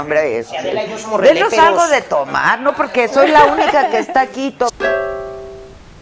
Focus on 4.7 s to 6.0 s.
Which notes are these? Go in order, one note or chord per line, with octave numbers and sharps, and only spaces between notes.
G4 C5 C#5 E5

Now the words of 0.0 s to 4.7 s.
hombre. Si Adela y yo somos Denos reléperos. algo de tomar, ¿no? Porque soy la única que está aquí tomando.